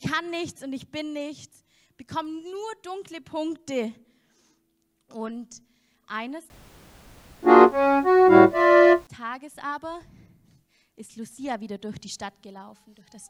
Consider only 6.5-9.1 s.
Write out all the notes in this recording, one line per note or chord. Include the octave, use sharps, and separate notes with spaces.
A#3 D4 F4 F#4 G#4
C#4
F#4
A2 G3 E4 F#4 F5
F4 D5 E5